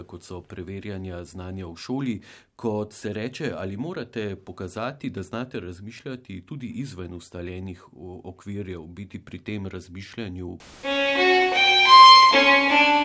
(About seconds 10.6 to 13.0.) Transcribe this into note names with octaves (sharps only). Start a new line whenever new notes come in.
C#4
F#4
G5
C6
C#4
D4